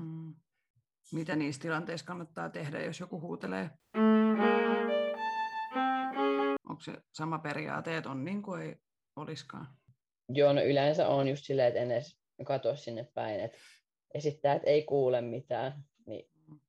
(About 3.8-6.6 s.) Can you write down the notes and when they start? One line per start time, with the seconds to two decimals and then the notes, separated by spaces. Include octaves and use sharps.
3.94 A3
4.37 G#3 A#3
4.88 D5
5.17 A5
5.73 C4
6.14 C#4 G#4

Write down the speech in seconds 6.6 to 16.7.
Onko se sama periaate, että on niin kuin ei olisikaan? Joo, no yleensä on just silleen, että en edes katso sinne päin, että esittää, että ei kuule mitään, niin